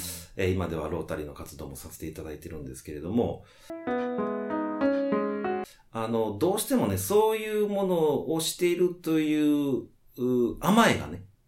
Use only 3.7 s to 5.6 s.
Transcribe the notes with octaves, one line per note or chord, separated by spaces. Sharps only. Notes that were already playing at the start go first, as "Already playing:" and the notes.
Already playing: E4
B3
G#3
D#4
C#4
G#3
F#4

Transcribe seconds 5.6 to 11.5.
あの、どうしてもね、そういうものをしているという、う甘えがね、